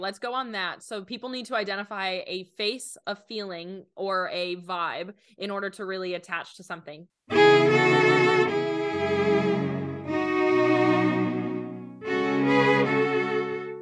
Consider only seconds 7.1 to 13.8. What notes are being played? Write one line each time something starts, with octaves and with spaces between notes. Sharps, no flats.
C#3 E3 B3 D#4 E4 G#4
F#4 A4
E4 G#4
F#2 C#3 G#3
D#4 F#4
B2 F#3 C#4
C#3 G#3 C#4 F#4 A4
G#4 B4
F#4 A4